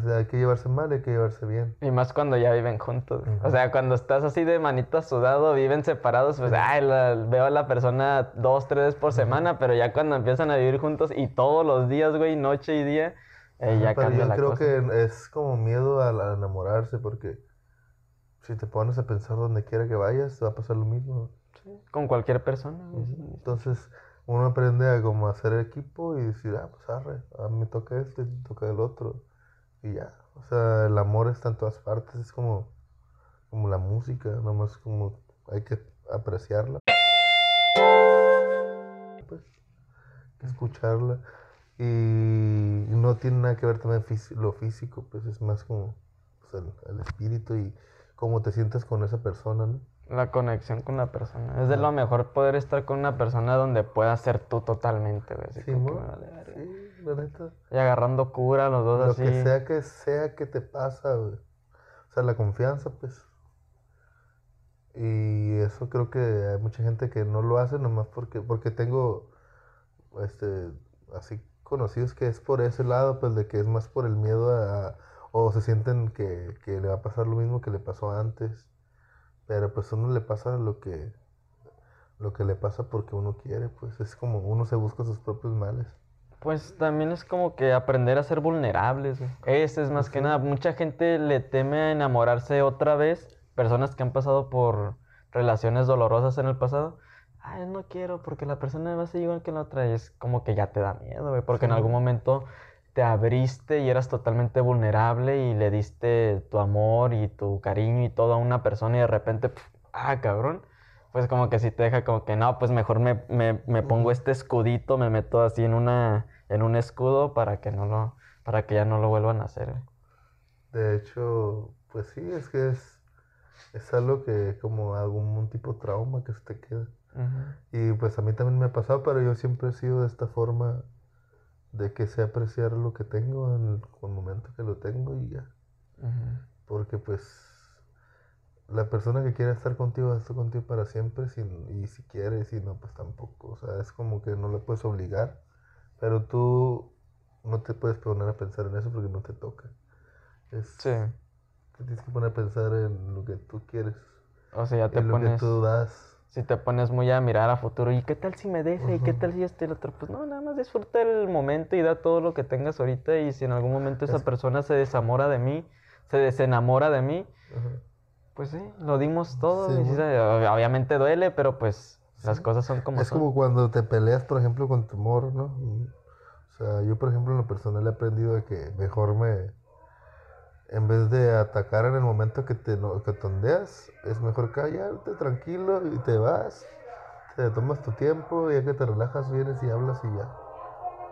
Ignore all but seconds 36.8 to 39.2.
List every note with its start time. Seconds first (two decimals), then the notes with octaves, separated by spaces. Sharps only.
36.89 F5
37.76 G3 A4 C5